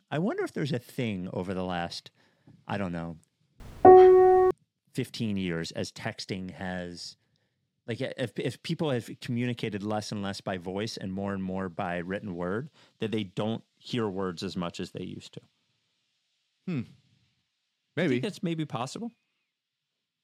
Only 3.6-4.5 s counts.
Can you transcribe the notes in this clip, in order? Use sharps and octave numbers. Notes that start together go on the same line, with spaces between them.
F#4